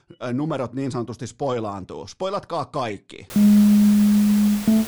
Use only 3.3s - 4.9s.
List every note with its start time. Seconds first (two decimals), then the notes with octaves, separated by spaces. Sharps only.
3.36 G#3
4.68 A3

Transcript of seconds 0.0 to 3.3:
ä, numerot niin sanotusti spoilaantuu. Spoilatkaa kaikki.